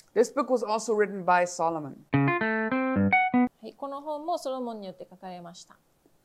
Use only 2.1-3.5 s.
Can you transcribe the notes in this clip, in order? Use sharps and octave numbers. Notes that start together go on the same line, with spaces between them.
C#3
F4
A3
C4
G2
F#5
B3